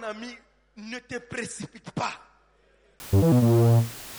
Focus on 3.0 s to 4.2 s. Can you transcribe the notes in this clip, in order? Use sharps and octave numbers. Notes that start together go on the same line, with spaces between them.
G2
E3
B2
A#2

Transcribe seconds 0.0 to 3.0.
ami, ne te précipite pas.